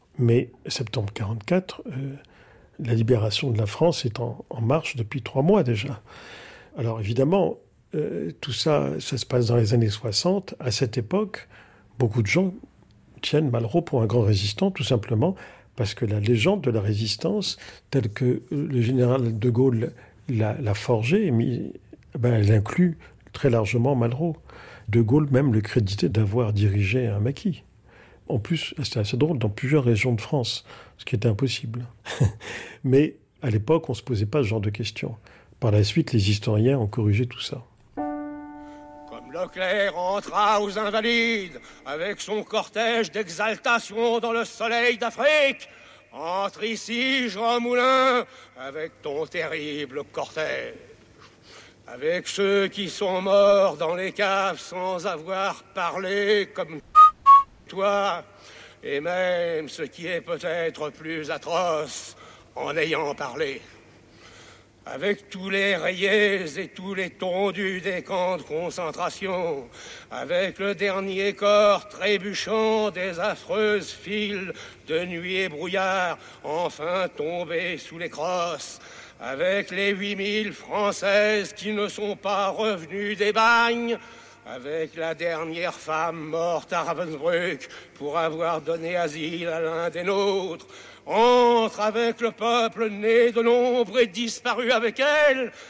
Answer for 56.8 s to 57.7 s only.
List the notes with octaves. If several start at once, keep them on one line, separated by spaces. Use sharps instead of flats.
D#6
C#6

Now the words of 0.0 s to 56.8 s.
Mais septembre 44, euh, la libération de la France est en, marche depuis trois mois déjà. Alors évidemment, euh, tout ça, ça se passe dans les années 60. À cette époque, beaucoup de gens tiennent Malraux pour un grand résistant, tout simplement parce que la légende de la résistance, telle que le général de Gaulle l'a forgée, ben, elle inclut très largement Malraux. De Gaulle même le créditait d'avoir dirigé un maquis. En plus, c'est assez drôle, dans plusieurs régions de France, ce qui était impossible. Mais à l'époque, on ne se posait pas ce genre de questions. Par la suite, les historiens ont corrigé tout ça. Comme Leclerc entra aux Invalides avec son cortège d'exaltation dans le soleil d'Afrique, entre ici, Jean Moulin, avec ton terrible cortège. Avec ceux qui sont morts dans les caves sans avoir parlé comme